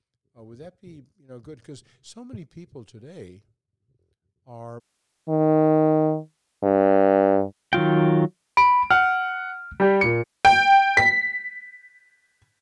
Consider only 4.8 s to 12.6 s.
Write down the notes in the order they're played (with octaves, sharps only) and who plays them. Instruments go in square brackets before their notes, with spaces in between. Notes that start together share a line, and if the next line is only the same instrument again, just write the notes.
[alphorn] D#3
G2
[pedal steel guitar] D#3 F#3 F4 G5
[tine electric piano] B5 [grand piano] D7
[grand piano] F#5 [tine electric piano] F6
[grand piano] G3 G4
A#2 C#7
[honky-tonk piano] G5
B6